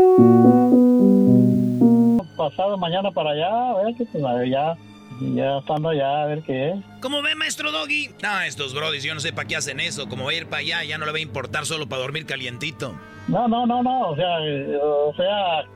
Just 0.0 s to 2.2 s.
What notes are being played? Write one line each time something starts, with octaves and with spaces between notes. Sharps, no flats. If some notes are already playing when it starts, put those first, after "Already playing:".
Already playing: F#4
A#2
B3
B3
G3
B2
B2
A#3